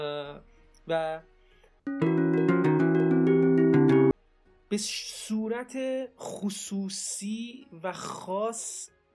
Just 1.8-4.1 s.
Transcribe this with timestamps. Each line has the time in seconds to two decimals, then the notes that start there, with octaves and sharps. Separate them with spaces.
1.87 C#4
2.02 E3 F#4 A#4
2.18 C#4
2.34 F#4 A#4
2.49 F3 C#4
2.64 D#3 F#4 A#4
2.79 E3 C#4
2.95 F#4
3.00 A#4
3.11 C4
3.27 E4 G4
3.43 C4
3.58 E4 G4
3.73 D3 C4
3.88 C#3 E4 G4